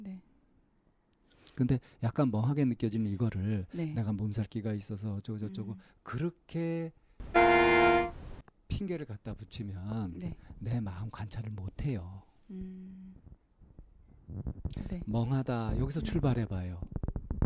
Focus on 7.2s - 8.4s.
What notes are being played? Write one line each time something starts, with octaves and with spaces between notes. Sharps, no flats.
E2 A#3 F4